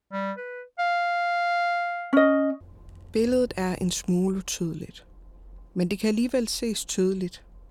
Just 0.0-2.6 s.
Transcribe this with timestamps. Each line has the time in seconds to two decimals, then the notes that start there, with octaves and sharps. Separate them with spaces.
0.13 G3
0.38 B4
0.79 F5
2.13 C#4 D#5